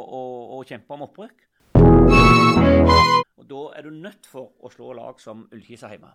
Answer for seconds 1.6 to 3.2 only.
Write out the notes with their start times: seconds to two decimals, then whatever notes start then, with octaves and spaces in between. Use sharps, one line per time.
1.75 F1 B2 E3 G#4
2.10 A#2 C#6 E6
2.56 E2 G#3 C#4
2.86 B4 C6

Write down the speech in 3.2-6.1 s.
Og Da er du nødt for å slå lag som Ullkisa hjemme.